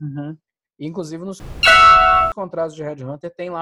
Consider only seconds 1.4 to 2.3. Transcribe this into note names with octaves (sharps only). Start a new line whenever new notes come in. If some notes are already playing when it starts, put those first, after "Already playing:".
E5 F#5 C#6 E6 F6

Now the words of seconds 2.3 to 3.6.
contratos de Headhunter tem lá